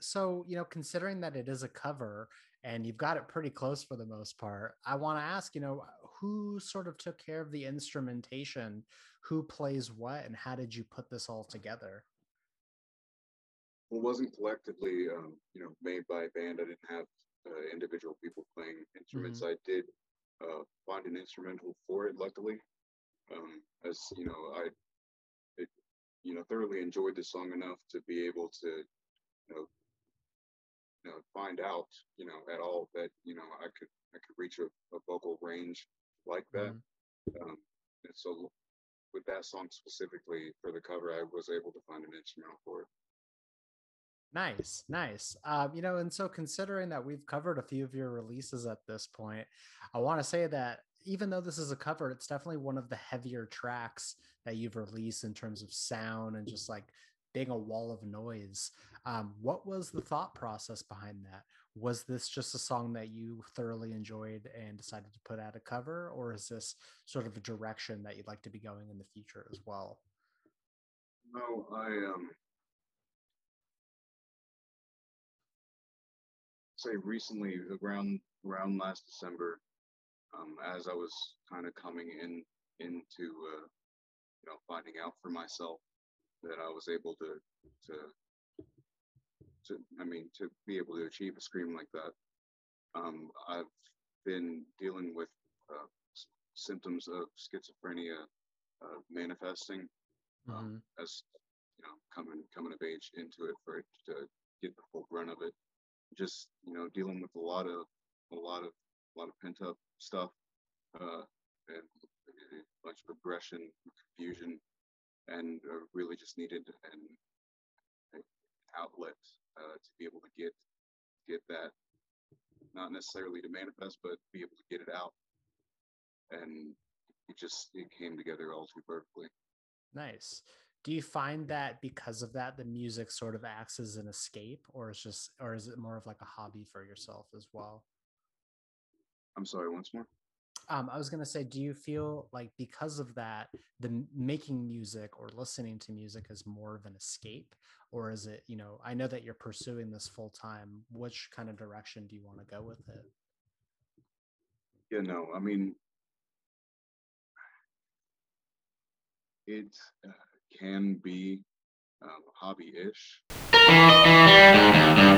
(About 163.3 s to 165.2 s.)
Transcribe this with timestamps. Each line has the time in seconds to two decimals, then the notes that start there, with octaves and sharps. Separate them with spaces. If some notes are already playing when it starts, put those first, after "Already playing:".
163.54 A#4
163.68 E3
163.90 D#5
164.05 E3
164.26 G3
164.54 G#2
164.74 D#2
164.97 G2